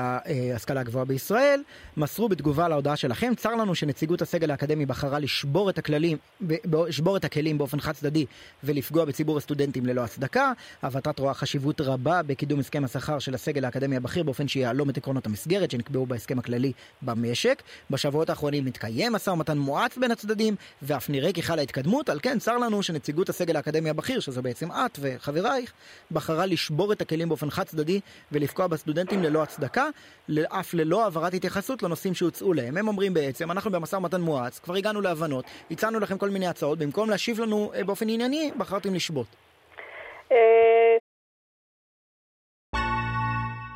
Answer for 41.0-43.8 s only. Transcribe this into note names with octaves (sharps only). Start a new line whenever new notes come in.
A#1 A5 C#6 F#6 A#6 E7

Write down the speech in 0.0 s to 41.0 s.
ההשכלה הגבוהה בישראל, מסרו בתגובה להודעה שלכם, צר לנו שנציגות הסגל האקדמי בחרה לשבור את הכללים, לשבור את הכלים באופן חד צדדי ולפגוע בציבור הסטודנטים ללא הצדקה. הוות"ת רואה חשיבות רבה בקידום הסכם השכר של הסגל האקדמי הבכיר באופן שיהלום את עקרונות המסגרת שנקבעו בהסכם הכללי במשק. בשבועות האחרונים מתקיים משא ומתן מואץ בין הצדדים, ואף נראה כי חלה התקדמות, על כן צר לנו שנציגות הסגל האקדמי הבכיר, שזו בעצם את וחברייך, בחרה לשבור את הכלים באופן חד צדדי ולפגוע בסטודנטים ללא הצדקה, אף ללא העברת התייחסות לנושאים שהוצאו להם. הם אומרים בעצם, אנחנו במשא ומתן מואץ, כבר הגענו להבנות, הצענו לכם כל מיני הצעות, במקום להשיב לנו אה, באופן ענייני, בחרתם לשבות. אה,